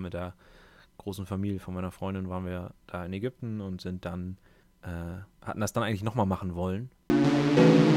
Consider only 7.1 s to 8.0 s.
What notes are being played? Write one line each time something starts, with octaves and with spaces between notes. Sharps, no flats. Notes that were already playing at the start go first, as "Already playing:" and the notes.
Already playing: C#3 A#3 D4 F4
D3
D#3 E3 A3 C#4 F#4 B4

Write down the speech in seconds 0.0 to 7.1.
Mit der großen Familie von meiner Freundin waren wir da in Ägypten und sind dann, äh, hatten das dann eigentlich nochmal machen wollen,